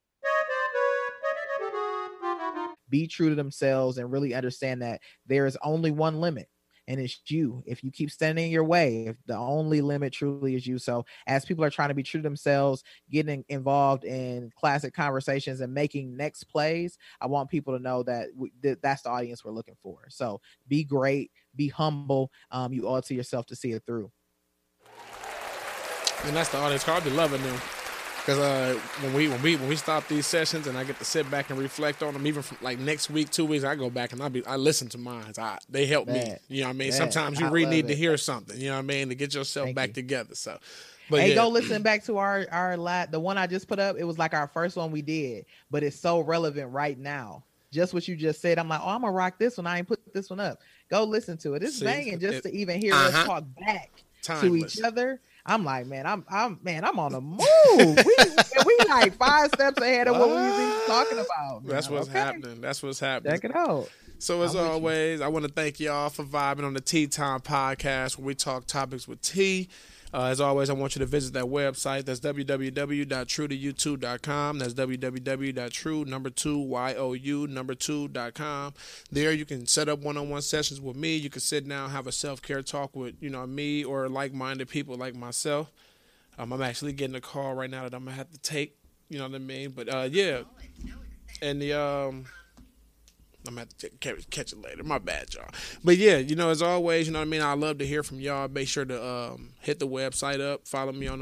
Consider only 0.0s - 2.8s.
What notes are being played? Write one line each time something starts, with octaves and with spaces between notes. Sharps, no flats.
C#5 D#5
C5 D5
B4 C#5
C#5 D#5
D5 E5
C#5 D#5
G4 A4
F#4 G#4
F4 G4
E4 F#4
D#4 F4